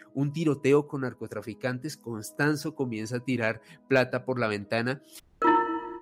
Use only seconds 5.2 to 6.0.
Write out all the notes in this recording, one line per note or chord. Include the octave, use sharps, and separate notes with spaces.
E4 F4 A#4